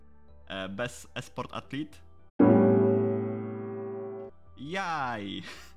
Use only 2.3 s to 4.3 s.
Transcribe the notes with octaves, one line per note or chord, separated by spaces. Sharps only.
A2 C3 G3 B3 C#4